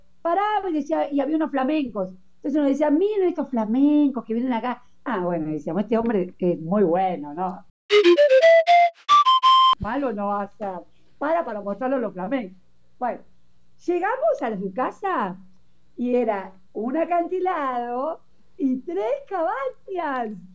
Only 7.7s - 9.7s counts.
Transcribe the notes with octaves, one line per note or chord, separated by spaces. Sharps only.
G#4
F4
D5
C5
E5
F5
D6
C6
C6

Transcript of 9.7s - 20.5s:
Malo no va a ser. Para para mostrarlo los flamencos. Bueno, llegamos a su casa y era un acantilado y tres cabañas.